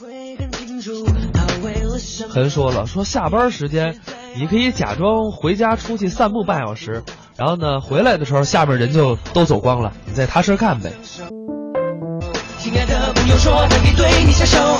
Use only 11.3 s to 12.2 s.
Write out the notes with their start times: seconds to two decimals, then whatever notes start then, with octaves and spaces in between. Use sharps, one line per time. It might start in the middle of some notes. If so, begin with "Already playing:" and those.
Already playing: A3
11.48 D4
11.75 E3 C5
12.02 E3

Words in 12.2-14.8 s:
亲爱的，不用说，他可以对你下手。